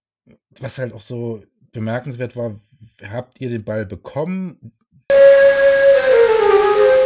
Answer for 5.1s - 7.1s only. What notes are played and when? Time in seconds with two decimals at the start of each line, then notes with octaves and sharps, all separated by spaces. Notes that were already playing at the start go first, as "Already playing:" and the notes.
Already playing: C#5
5.94 C5
6.11 A#4
6.27 A4
6.38 G#4
6.49 G4
6.60 G#4
6.77 C5